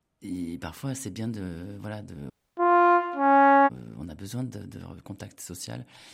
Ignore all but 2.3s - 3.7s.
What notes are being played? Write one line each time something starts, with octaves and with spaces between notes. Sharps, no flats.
F4
C#4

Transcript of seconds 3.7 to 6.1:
on a besoin de, contact social